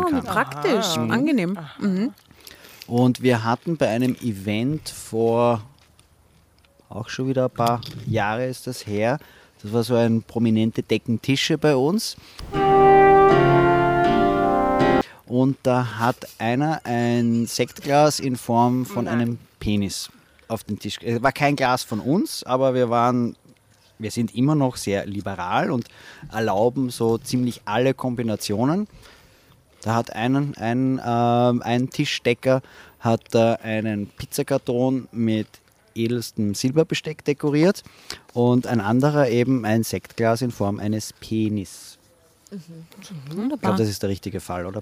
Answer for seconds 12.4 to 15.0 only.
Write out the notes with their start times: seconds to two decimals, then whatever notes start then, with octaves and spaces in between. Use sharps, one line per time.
12.54 D#3 G3 C4 G4
13.29 C#3 F3 A3 F4
14.04 G3 A#3 D4
14.42 C4
14.79 C3 F3 G#3 C#4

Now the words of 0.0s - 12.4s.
kann. praktisch, angenehm. Mhm. Und wir hatten bei einem Event vor auch schon wieder ein paar Jahre ist das her. Das war so ein prominente Deckentische bei uns.